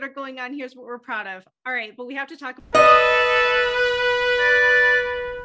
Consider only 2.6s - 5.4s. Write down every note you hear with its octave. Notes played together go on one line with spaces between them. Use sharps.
A4 B4 D#5
D5